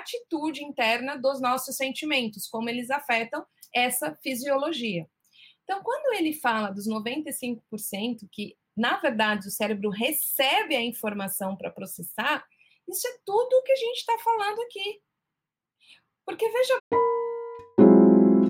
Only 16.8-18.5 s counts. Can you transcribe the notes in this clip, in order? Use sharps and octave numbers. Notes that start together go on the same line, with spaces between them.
A#4 B5
F#3 G#3 C4 E4 F4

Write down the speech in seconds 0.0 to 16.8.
atitude interna dos nossos sentimentos, como eles afetam essa fisiologia. Então, quando ele fala dos 95% que, na verdade, o cérebro recebe a informação para processar, isso é tudo o que a gente está falando aqui. Porque, veja